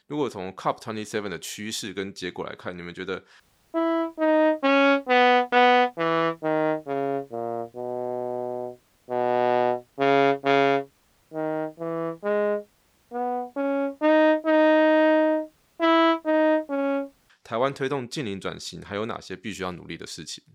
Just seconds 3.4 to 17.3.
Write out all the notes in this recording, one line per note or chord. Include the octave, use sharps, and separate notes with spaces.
E4
D#4
C#4
B3
B3
E3
D#3
C#3
A#2
B2
B2
C#3
C#3
D#3
E3
G#3
B3
C#4
D#4
D#4
E4
D#4
C#4